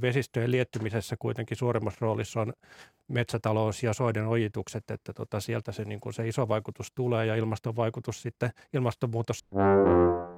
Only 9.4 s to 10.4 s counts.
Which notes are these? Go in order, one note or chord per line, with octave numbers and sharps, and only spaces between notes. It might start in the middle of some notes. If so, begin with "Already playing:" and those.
G2
F2